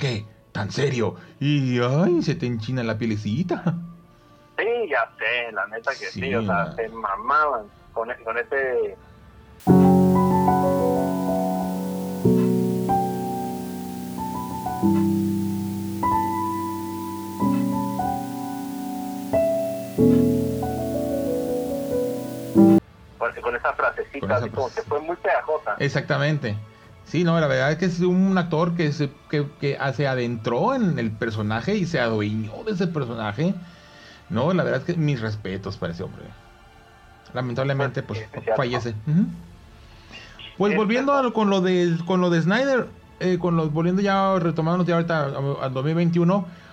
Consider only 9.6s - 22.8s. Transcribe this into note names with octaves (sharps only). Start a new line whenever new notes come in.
F#2 C#3 F#3 C#4 F#5
G5
B5
A5
F#5
C#5
B4
E5
E5
F#5
B2 F#3 A3
G5
A5
B5
A5
F#5
G2 E3 G3 A5
B5
A5
B2 G3 C#4 B5
A5
F#5
G5
E5
E2 B2 A3 C#4
F#5
E5
D5
C#5
B4
B4
C#5
B4
A2 E3 G3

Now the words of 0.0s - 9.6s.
qué? Tan serio. Y ay, se te enchina la pielecita. Sí, ya sé, la neta que sí, Sí, o sea, se mamaban con, con ese